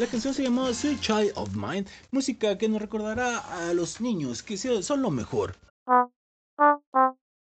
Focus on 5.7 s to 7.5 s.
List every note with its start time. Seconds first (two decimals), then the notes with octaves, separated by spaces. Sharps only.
5.90 B3
6.60 D4
6.95 C4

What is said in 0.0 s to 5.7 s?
La canción se llama Sweet Child of Mine, música que nos recordará a los niños que son lo mejor.